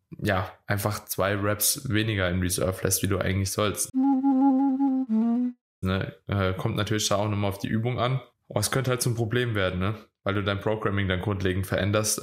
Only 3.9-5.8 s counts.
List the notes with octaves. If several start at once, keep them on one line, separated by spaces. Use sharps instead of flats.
C4
C#4
C4
C#4
C4
C#4
C4
C#4
C4
C#4
C4
A3
A#3
B3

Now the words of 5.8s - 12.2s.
Ne? Äh, kommt natürlich da auch nochmal auf die Übung an. Aber es könnte halt zum Problem werden, ne? Weil du dein Programming dann grundlegend veränderst.